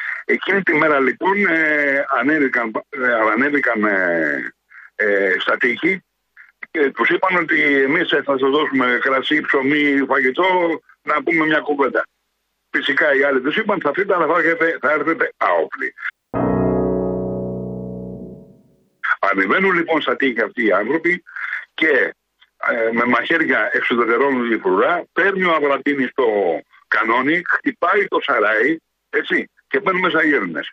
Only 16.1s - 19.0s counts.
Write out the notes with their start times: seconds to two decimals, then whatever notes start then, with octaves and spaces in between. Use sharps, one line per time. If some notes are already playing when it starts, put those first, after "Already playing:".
16.34 B1 F#2 C#3 G#4 D#5 E5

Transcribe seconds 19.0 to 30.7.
Ανεβαίνουν λοιπόν στα τείχη αυτοί οι άνθρωποι και ε, με μαχαίρια εξουδετερώνουν η φρουρά, παίρνει ο Αβρατίνη το κανόνι, χτυπάει το σαράι, έτσι, και παίρνουν μέσα οι Έλληνε.